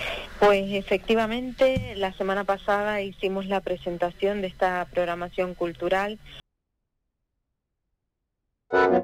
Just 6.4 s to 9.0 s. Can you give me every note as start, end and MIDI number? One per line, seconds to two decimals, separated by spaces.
8.73 8.92 42
8.73 8.85 69
8.73 8.85 71
8.73 8.85 78
8.89 8.97 54
8.89 8.97 59
8.89 8.97 65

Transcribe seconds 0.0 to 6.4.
Pues efectivamente, la semana pasada hicimos la presentación de esta programación cultural